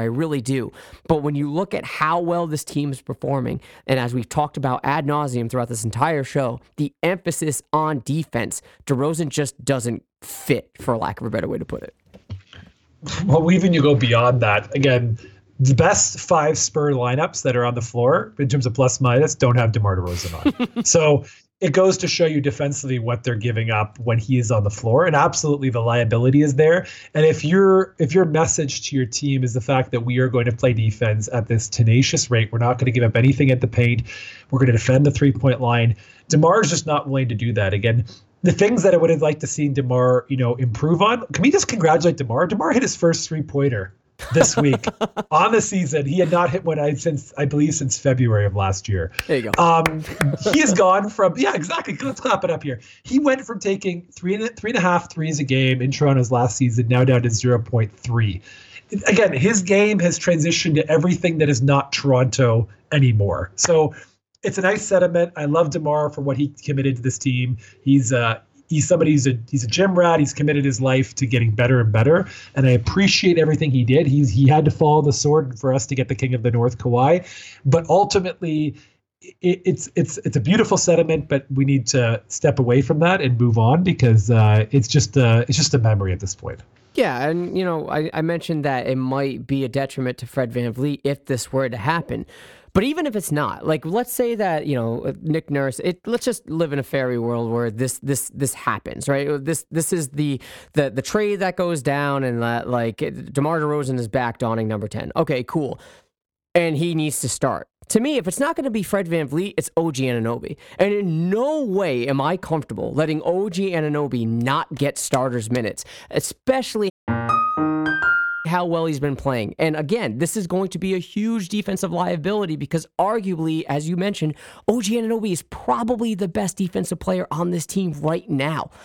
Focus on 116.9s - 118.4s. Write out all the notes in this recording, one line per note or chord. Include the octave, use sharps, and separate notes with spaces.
A#2
D#6
D#3
G6
F6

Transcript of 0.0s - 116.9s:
I really do. But when you look at how well this team is performing, and as we've talked about ad nauseum throughout this entire show, the emphasis on defense, DeRozan just doesn't fit, for lack of a better way to put it. Well, even you go beyond that. Again, the best five Spur lineups that are on the floor in terms of plus minus don't have DeMar DeRozan on. so it goes to show you defensively what they're giving up when he is on the floor and absolutely the liability is there and if your if your message to your team is the fact that we are going to play defense at this tenacious rate we're not going to give up anything at the paint we're going to defend the three point line demar is just not willing to do that again the things that I would have liked to see Demar, you know, improve on. Can we just congratulate Demar? Demar hit his first three pointer this week on the season. He had not hit one I since I believe since February of last year. There you go. Um, he has gone from yeah exactly. Let's clap it up here. He went from taking three and three and a half threes a game in Toronto's last season now down to zero point three. Again, his game has transitioned to everything that is not Toronto anymore. So it's a nice sentiment. I love Demar for what he committed to this team. He's uh, he's somebody who's a he's a gym rat. He's committed his life to getting better and better, and I appreciate everything he did. He's he had to follow the sword for us to get the King of the North, Kawhi, but ultimately. It, it's it's it's a beautiful sentiment, but we need to step away from that and move on because uh, it's just a, it's just a memory at this point. Yeah, and you know, I, I mentioned that it might be a detriment to Fred VanVleet if this were to happen. But even if it's not, like let's say that you know Nick Nurse, it let's just live in a fairy world where this this this happens, right? This this is the the the trade that goes down, and that like DeMar DeRozan is back donning number ten. Okay, cool, and he needs to start to me, if it's not going to be Fred VanVleet, it's OG Anunoby. And in no way am I comfortable letting OG Anunoby not get starters minutes, especially